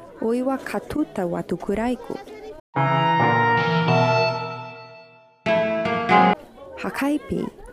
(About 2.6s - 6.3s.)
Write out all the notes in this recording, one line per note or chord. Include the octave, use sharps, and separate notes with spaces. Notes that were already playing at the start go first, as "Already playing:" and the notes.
C#3 E3 A#5
A#2 D3 F4 A#4
E3
B2 E5 A5
A3 E4
A#3
F#3 G#3 C4